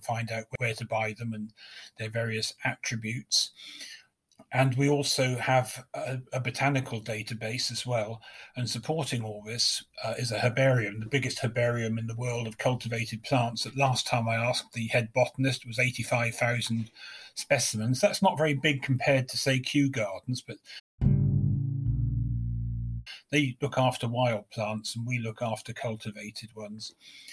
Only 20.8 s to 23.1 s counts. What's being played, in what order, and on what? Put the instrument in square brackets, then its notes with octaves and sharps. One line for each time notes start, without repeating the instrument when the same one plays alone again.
[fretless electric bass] G1 G3 [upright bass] A2 C#3
[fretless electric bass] A#1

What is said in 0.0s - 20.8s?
find out where to buy them and their various attributes. And we also have a, a botanical database as well. And supporting all this uh, is a herbarium, the biggest herbarium in the world of cultivated plants. At last time I asked the head botanist, was 85,000 specimens. That's not very big compared to, say, Kew Gardens, but